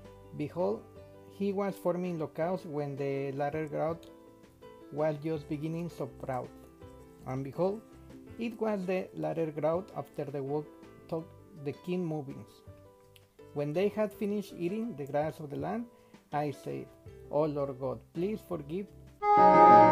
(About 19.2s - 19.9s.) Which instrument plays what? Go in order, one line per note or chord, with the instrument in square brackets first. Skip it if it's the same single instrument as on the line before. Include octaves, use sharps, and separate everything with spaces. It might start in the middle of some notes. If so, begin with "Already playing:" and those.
[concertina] G#4
[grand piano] F#3 [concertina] D#4
[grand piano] F3 [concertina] G#4
[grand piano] A#2 [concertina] D#4